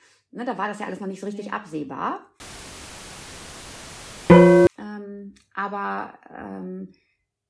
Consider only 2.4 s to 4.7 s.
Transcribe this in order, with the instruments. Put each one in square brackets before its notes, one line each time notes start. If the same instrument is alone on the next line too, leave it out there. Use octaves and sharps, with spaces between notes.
[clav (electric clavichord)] F3 B4 [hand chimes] F4 C#5